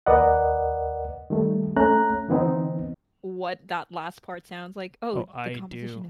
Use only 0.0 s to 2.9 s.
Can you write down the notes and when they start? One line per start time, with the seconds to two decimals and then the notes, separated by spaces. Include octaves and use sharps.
0.06 D#2 A#4 B4 D5 D#5 F#5
1.30 D#3 G3 A3
1.77 A3 C#4 A#5 F#6
2.29 D3 E3 B3 C4 D#4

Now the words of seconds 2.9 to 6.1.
what that last part sounds like. Oh, Oh, the I composition do.